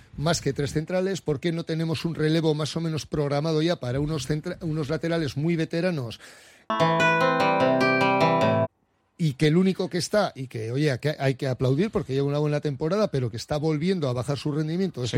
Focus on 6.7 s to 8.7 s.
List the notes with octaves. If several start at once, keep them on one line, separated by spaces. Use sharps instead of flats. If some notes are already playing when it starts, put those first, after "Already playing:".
Already playing: A3 E4
E3
B4
C4
G3
C3
G4
G3
E3
A2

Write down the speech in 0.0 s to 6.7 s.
más que tres centrales, por qué no tenemos un relevo más o menos programado ya para unos, centra- unos laterales muy veteranos